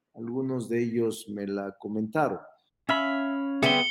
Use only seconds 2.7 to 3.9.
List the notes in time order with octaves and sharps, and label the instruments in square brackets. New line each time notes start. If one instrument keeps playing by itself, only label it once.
[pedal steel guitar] C#4 F5 B5 [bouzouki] E5
[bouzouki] D3 G3 C4 [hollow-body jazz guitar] B3 G#4 E5 [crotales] C#7 G7